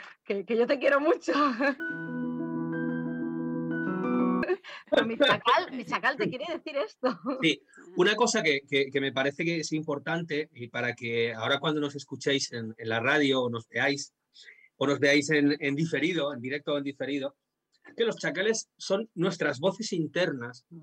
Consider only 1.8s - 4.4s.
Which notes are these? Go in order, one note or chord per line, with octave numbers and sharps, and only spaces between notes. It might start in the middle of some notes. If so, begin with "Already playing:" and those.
Already playing: E4 F#6
E3
B3
E3
E4
E3
B3 G6
E3 G6
E4
E3
B3
E3
E4 F#6
F#3 E6
B3 D6
D6
F#3 C#6